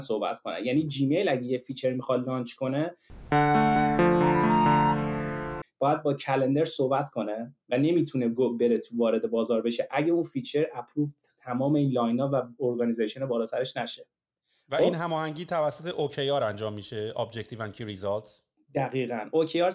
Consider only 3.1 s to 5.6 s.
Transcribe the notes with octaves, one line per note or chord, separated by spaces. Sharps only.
D3 F#5
A3
D3
F3
D3 A#5
B5
A3 A#5
D3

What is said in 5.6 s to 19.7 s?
باید با Calendar صحبت کنه و نمی‌تونه بره تو وارد بازار بشه. اگه اون feature approve تمام این line ا و organization بالاترش نشه. و این خب؟ هماهنگی توسط OKR انجام میشه Objective and Key Results. دقیقا. OKR